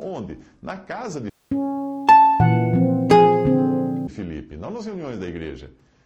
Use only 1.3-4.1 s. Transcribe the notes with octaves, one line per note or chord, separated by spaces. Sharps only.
C#4
A5
A#2 E3 F#5
F3 C4
F3 G#4
D3 C4